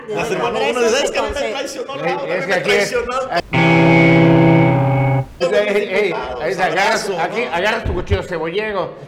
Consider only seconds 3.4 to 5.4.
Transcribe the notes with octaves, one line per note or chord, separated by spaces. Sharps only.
C3 E3 C#4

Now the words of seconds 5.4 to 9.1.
agarras, abrazo, aquí ¿no? agarras tu cuchillo cebollero.